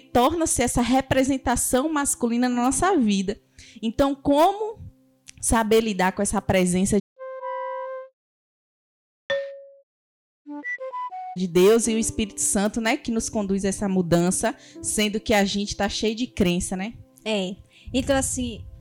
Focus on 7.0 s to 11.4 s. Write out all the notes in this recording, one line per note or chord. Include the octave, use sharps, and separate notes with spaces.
C5
C5 B5
C#5
D4
B6
C5
B5
F#5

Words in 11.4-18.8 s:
de Deus e o Espírito Santo, né, que nos conduz a essa mudança, sendo que a gente está cheio de crença, né? É. Então assim,